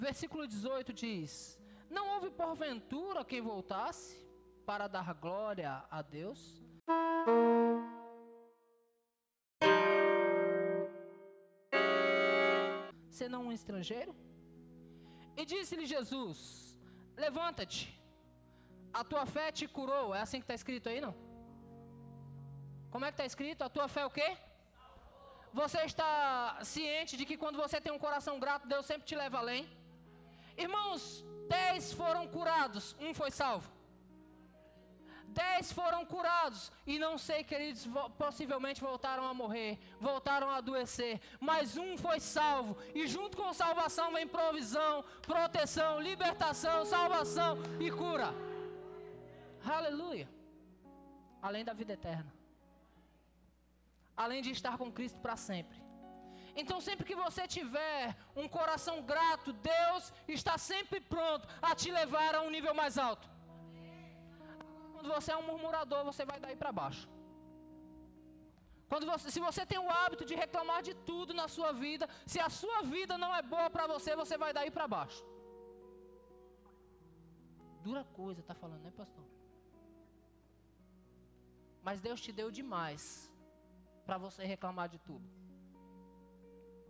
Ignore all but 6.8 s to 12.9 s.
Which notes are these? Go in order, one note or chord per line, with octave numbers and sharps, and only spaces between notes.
E4
A#3
F3 G3 D#4
F#3 G#3 C#4 E4 G4